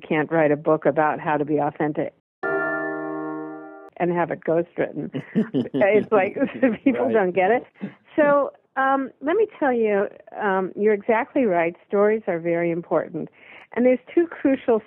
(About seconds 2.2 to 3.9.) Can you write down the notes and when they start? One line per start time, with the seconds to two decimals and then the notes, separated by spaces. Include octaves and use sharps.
2.43 D#3 G4 E5 F6 A6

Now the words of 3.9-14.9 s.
and have it ghostwritten. it's like people right. don't get it. So um, let me tell you, um, you're exactly right. Stories are very important, and there's two crucial